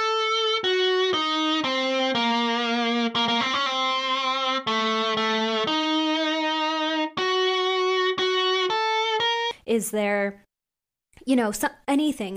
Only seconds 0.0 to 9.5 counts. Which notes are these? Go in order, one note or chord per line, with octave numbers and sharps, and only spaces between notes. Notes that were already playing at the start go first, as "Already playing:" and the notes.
Already playing: A4
F#4
D#4
C4
A#3
A#3
A#3
C4
C#4
C4
A3
A3
D#4
F#4
F#4
A4
A#4